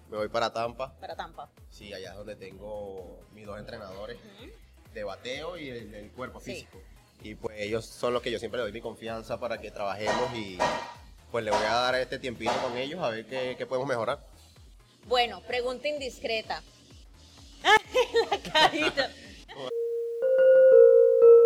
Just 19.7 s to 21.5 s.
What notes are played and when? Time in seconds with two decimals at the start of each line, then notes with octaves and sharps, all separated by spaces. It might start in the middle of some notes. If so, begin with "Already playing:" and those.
Already playing: A#4
20.22 C5
20.38 C5
20.55 C5
20.72 A#4
21.22 A#4